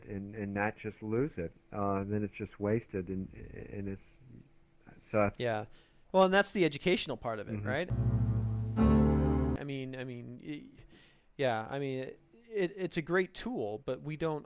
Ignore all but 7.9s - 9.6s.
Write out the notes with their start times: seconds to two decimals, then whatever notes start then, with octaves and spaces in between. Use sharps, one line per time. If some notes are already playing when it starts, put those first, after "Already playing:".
Already playing: B1 A2
8.76 D2 C3 A3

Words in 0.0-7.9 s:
and, and not just lose it uh, then it's just wasted and and it's so Yeah. Well, and that's the educational part of it, Mhm. right?